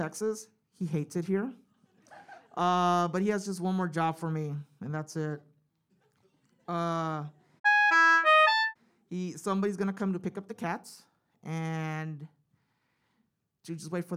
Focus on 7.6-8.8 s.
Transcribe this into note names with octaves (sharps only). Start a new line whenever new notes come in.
G#5
E4
D#5
A5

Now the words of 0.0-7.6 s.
Texas. He hates it here. Uh, but he has just one more job for me, and that's it. Uh,